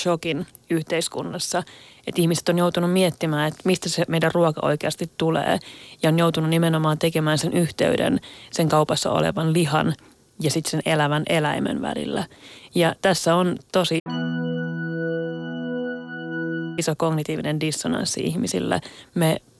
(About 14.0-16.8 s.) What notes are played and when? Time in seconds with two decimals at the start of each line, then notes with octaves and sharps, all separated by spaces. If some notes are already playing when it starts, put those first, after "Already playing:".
14.06 E3 B3 F#6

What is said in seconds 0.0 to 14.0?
shokin yhteiskunnassa, että ihmiset on joutunut miettimään, että mistä se meidän ruoka oikeasti tulee ja on joutunut nimenomaan tekemään sen yhteyden sen kaupassa olevan lihan ja sitten sen elävän eläimen välillä. Ja tässä on tosi